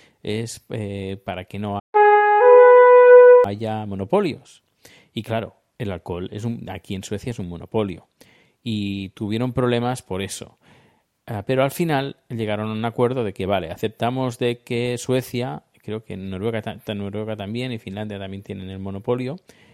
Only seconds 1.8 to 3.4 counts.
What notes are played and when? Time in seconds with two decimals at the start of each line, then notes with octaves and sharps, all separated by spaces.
1.95 G#4
2.41 B4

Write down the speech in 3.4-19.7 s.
haya monopolios. Y claro, el alcohol es un, aquí en Suecia es un monopolio. Y tuvieron problemas por eso. Uh, pero al final llegaron a un acuerdo de que, vale, aceptamos de que Suecia, creo que Noruega, Noruega también y Finlandia también tienen el monopolio,